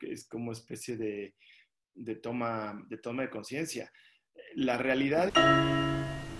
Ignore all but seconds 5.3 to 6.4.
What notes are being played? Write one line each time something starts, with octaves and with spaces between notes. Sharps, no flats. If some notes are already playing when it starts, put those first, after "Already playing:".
C#3 E4 E6 A#6 F7